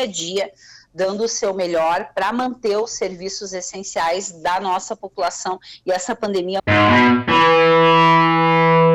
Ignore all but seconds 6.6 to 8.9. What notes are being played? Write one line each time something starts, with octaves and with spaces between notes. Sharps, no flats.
G#2
B2
E3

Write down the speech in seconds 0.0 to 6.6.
a dia dando o seu melhor para manter os serviços essenciais da nossa população e essa pandemia